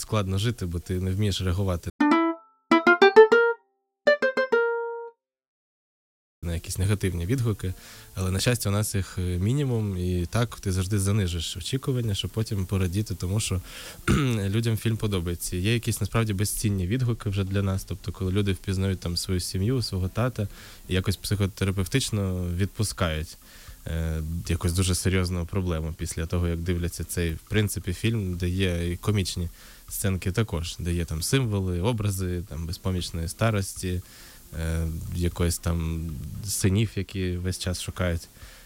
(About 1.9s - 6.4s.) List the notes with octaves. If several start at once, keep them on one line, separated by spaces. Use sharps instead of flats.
D4
E4
E4
F4
G4
A4
A#4
D5
C5
C5
A#4